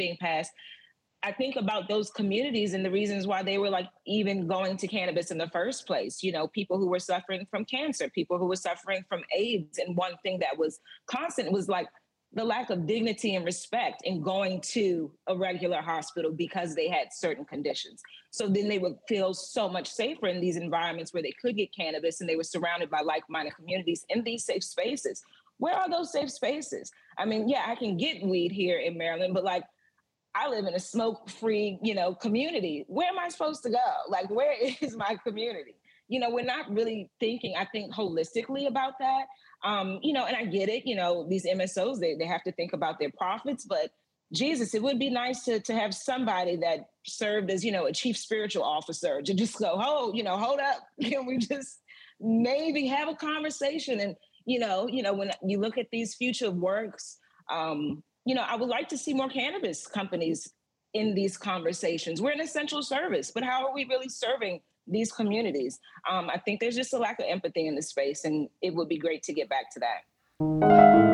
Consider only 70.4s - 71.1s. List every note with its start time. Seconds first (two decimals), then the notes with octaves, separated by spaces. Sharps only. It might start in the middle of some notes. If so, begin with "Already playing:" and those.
Already playing: D#3
70.62 G#3 F#5
70.70 F5
70.78 E5 F#5
70.93 A2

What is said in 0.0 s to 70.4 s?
being passed, I think about those communities and the reasons why they were like even going to cannabis in the first place. You know, people who were suffering from cancer, people who were suffering from AIDS. And one thing that was constant was like the lack of dignity and respect in going to a regular hospital because they had certain conditions. So then they would feel so much safer in these environments where they could get cannabis and they were surrounded by like minded communities in these safe spaces. Where are those safe spaces? I mean, yeah, I can get weed here in Maryland, but like I live in a smoke free, you know, community. Where am I supposed to go? Like, where is my community? You know, we're not really thinking, I think, holistically about that. Um, you know, and I get it, you know, these MSOs, they, they have to think about their profits, but Jesus, it would be nice to, to have somebody that served as, you know, a chief spiritual officer to just go, oh, you know, hold up. Can we just maybe have a conversation? And, you know, you know, when you look at these future works, um, you know, I would like to see more cannabis companies in these conversations. We're an essential service, but how are we really serving these communities. Um, I think there's just a lack of empathy in the space, and it would be great to get back to that.